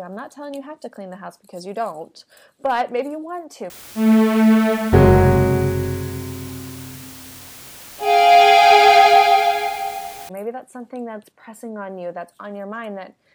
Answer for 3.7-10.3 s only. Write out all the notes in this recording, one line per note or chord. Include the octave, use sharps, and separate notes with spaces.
A3
F#1 C3 F#3 G#3
G#4 F5 G5 G#5